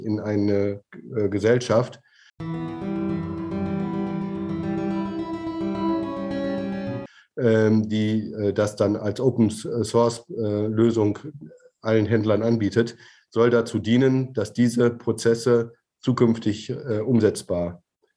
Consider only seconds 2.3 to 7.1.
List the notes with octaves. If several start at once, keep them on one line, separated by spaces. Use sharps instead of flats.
E3
B3
E3
G3
F#2
E3
F#2
F#2
G3
E3
B3
G3
E3
G3
F#2
E3
G3
G3
E4
E4
E4
E4
E4
G3
E4
C#4
C#4
G3
C#4
G3
G3
C#4
B2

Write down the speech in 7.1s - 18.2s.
ähm, die äh, das dann als Open Source äh, Lösung allen Händlern anbietet, soll dazu dienen, dass diese Prozesse zukünftig umsetzbar,